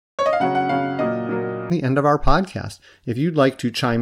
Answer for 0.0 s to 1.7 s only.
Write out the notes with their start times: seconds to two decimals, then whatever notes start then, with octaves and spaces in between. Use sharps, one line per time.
0.19 C#5
0.26 D#5
0.33 F5
0.40 C#3 F#3 C#4 F#5
0.55 F#5
0.69 C#3 F#3 C#4 F5
0.99 A#2 F#3 A#3 D#5
1.29 A#2 F#3 A#3